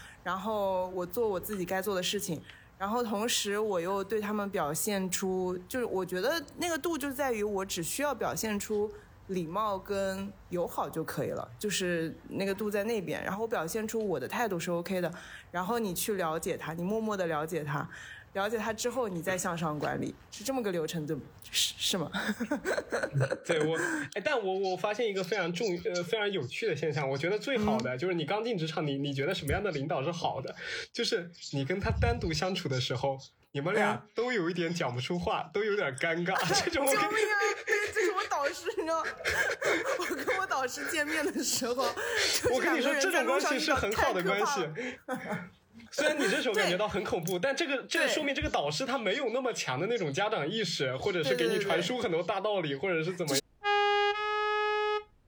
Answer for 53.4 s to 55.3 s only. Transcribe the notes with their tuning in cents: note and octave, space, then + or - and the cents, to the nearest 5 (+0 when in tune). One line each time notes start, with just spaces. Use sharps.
G#4 -25
G#4 +25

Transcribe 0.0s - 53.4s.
然后我做我自己该做的事情，然后同时我又对他们表现出，就是我觉得那个度就在于我只需要表现出 礼貌跟友好就可以了，就是那个度在那边，然后我表现出我的态度是 OK 的，然后你去了解他，你默默的了解他。了解他之后，你再向上管理，是这么个流程，对是是吗？对我，哎，但我我发现一个非常重呃非常有趣的现象，我觉得最好的就是你刚进职场，你你觉得什么样的领导是好的？就是你跟他单独相处的时候，你们俩都有一点讲不出话，都有点尴尬。这种救命啊！这这是我导师，你知道，我跟我导师见面的时候，我跟你说，这种关系是很好的关系。虽然你这时候感觉到很恐怖，但这个这个说明这个导师他没有那么强的那种家长意识，或者是给你传输很多大道理，或者是怎么样。